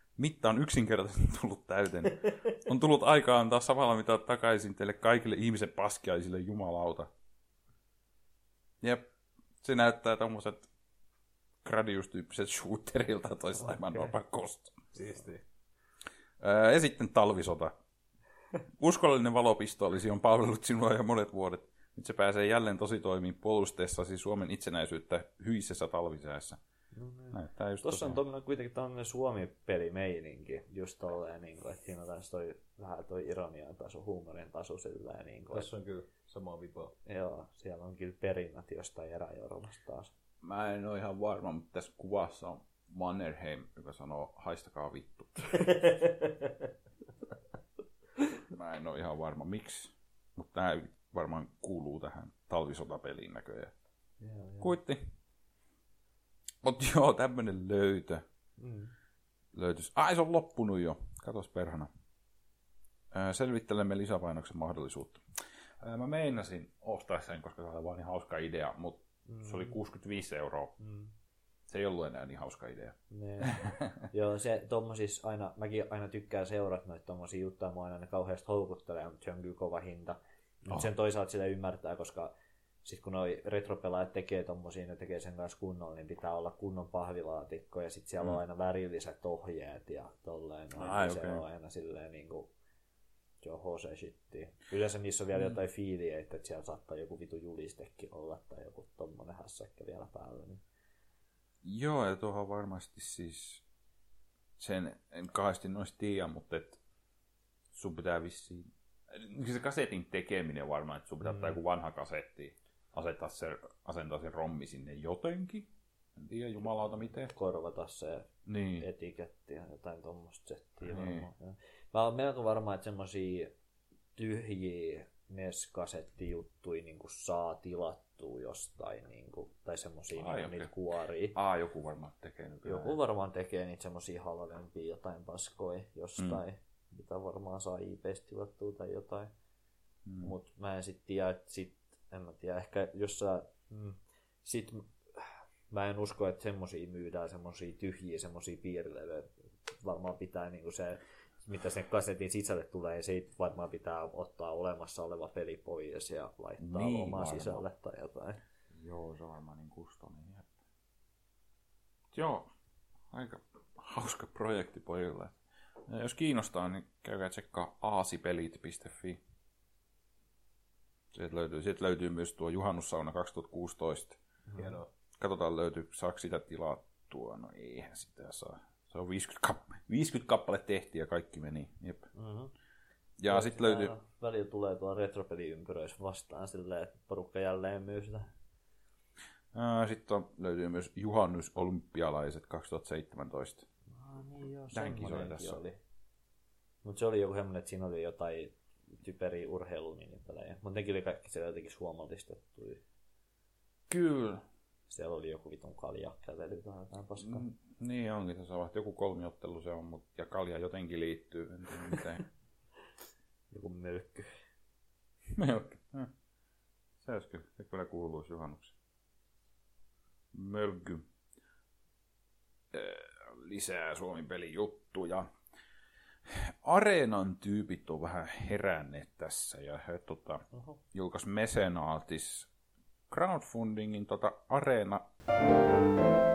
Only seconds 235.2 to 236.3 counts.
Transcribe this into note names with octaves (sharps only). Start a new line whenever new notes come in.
D5 F5
D3 A3 C4
G4 A#4
G2 A4
E3 A3 C4 C5 E5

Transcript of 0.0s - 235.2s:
mitta on yksinkertaisesti tullut täyteen. On tullut aikaa antaa samalla mitä takaisin teille kaikille ihmisen paskiaisille jumalauta. Jep, se näyttää tommoset Gradius-tyyppiset shooterilta toi Saimannorpan kosto. Siistiä. Ää, ja sitten talvisota. Uskollinen valopistoolisi on palvellut sinua jo monet vuodet. Nyt se pääsee jälleen tosi toimiin puolusteessasi Suomen itsenäisyyttä hyisessä talvisäässä. Näyttää just Tuossa on tosiaan. tommonen, kuitenkin tämmöinen Suomi-pelimeininki, just tolleen, niin kuin, että siinä on taas toi, vähän toi ironian taso, huumorin taso silleen, niin kuin, Tässä on kyllä samaa vipaa. joo, siellä on kyllä perinnät jostain eräjoronasta taas. Mä en ole ihan varma, mutta tässä kuvassa on Mannerheim, joka sanoo, haistakaa vittu. Mä en ole ihan varma, miksi. Mutta tämä varmaan kuuluu tähän talvisotapeliin näköjään. Joo, joo. Kuitti. Mut joo, tämmönen löytö. Mm. Löytys. Ai, se on loppunut jo. Katos perhana. Ää, Selvittelemme lisäpainoksen mahdollisuutta. Ää, Mä meinasin ostaa sen, koska se oli vaan niin hauska idea, mutta mm. se oli 65 euroa. Mm. Se ei ollut enää niin hauska idea. Ne. Joo, se tommosis aina, mäkin aina tykkään seurata noita tommosia juttuja, mua aina ne kauheasti houkuttelee, mutta se on kyllä kova hinta. Mutta Oh. sen toisaalta sitä ymmärtää, koska sit kun noi retropelaajat tekee tommosia, ne tekee sen kanssa kunnolla, niin pitää olla kunnon pahvilaatikko ja sit siellä mm. on aina värilliset ohjeet ja tolleen. noin, Ai, niin Se on aina silleen niinku, Joo, se shittiä. Yleensä niissä on vielä mm. jotain fiiliä, että siellä saattaa joku vitu julistekin olla tai joku tommonen hässäkkä vielä päällä. Niin. Joo, ja tuohon varmasti siis sen en kahdesti noista tiedä, mutta et sun pitää vissiin... Se kasetin tekeminen varmaan, että sun pitää mm. ottaa joku vanha kasetti, asettaa se, asentaa se rommi sinne jotenkin. En tiedä jumalauta miten. Korvata se Niin. etiketti ja jotain tuommoista settiä. Niin. Mä oon melko varma, että semmosia tyhjiä NES-kasettijuttuja niin saa tilattua jostain, niin kuin, tai semmosia Ai, niin okei. niitä kuoria. Aa, joku varmaan tekee nykyään. Joku varmaan tekee niitä semmosia halvempia jotain paskoja jostain, mm. Mitä varmaan saa IPstä tilattua tai jotain. Mm. Mut mä en sit tiedä, että sit, en mä tiedä, ehkä jos sä, mm, sit mä en usko, että semmosia myydään, semmosia tyhjiä, semmosia piirilevyjä. Varmaan pitää niinku se, mitä sen kasetin sisälle tulee, ja siitä varmaan pitää ottaa olemassa oleva peli pois ja laittaa Niin, omaa varmaan. sisälle tai jotain. Joo, se on varmaan niin. Jep. Joo, aika hauska projekti pojille. Ja jos kiinnostaa, niin käykää tsekkaa aasipelit.fi. Sieltä löytyy, sieltä löytyy myös tuo Juhannussauna 2016. Hienoa. Katsotaan löytyy, saako sitä tilattua. No eihän sitä saa. Se on 50, kapp- 50 kappale tehtiin ja kaikki meni. Jep. Mm-hmm. Ja sitten löytyy, Välillä tulee tuolla retropeliympyröissä vastaan silleen, että porukka jälleen myy sitä. sitten on, löytyy myös Juhannus Olympialaiset 2017. Ah, niin joo, kisoja semmonenkin tässä oli. Mutta se oli joku semmoinen, että siinä oli jotain typeriä urheilunimipelejä. Mutta nekin oli kaikki siellä jotenkin suomallistettuja. Kyllä. Siellä oli joku vitun kalja kävely tai jotain paskaa. Mm, niin onkin, tässä on joku kolmiottelu se on, mutta ja kalja jotenkin liittyy, en tiedä miten. Joku mölkky. Melkein. Äh. Se olisi kyllä, se kyllä kuuluisi juhannuksi. Mölky. Lisää Suomen pelijuttuja. Areenan tyypit on vähän heränneet tässä ja he tota, Oho. julkaisi Mesenaatis crowdfundingin tota Areena